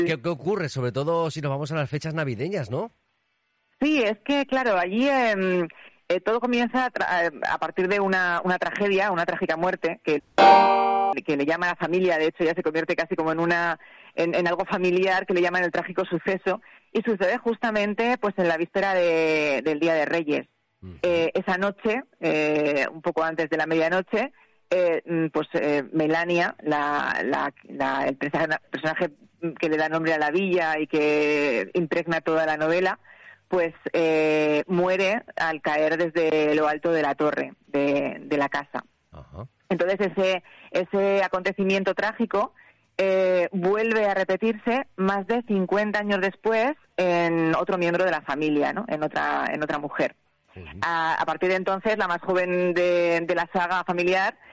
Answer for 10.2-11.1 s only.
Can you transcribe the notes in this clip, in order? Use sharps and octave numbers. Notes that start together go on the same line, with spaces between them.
G3 A#3